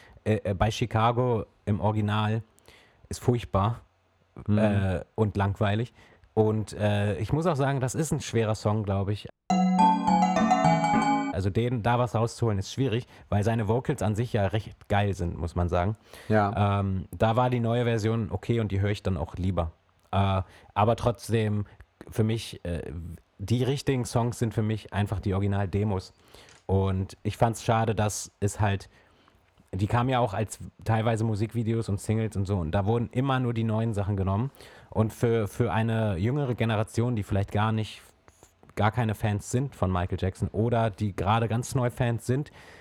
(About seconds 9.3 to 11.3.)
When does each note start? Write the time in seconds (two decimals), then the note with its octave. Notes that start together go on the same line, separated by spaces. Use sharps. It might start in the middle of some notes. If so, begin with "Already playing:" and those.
9.50 F#3 F#5
9.78 A3 C#4 A5
10.07 F#3 G#5
10.22 F#5
10.36 A3 C#4 E5
10.51 F#5
10.64 E3 G#5
10.84 G#5
10.93 A3 C#4
11.02 G#5